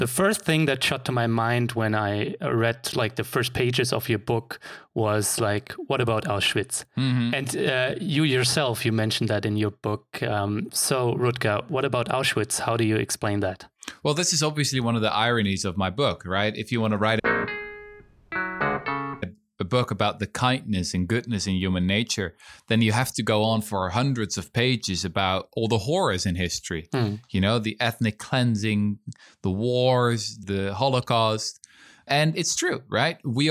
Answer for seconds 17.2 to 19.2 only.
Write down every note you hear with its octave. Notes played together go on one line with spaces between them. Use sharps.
A#1 F#3 A#3 C4 D#4 A4
G#4
F#3 E4
C#2 D3 G#3 F#4
C#3 A4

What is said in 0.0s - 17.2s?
the first thing that shot to my mind when I read like the first pages of your book was like, what about Auschwitz? Mm-hmm. And uh, you yourself, you mentioned that in your book. Um, so, Rutger, what about Auschwitz? How do you explain that? Well, this is obviously one of the ironies of my book, right? If you want to write